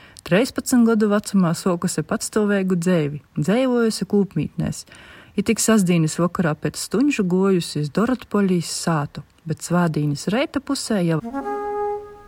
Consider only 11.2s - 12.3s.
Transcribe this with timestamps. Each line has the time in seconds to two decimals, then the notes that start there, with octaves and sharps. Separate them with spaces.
11.21 A#3
11.32 C#4
11.43 G#4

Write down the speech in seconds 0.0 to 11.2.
13 gadu vecumā sokusi patstāvīgu dzēvi, dzēvojusi kūpmītnēs. Ir tik sasdienas vakarā pēc stundu gojusi uz Dorotpoļīs sātu, bet svādīnas reita pusē jau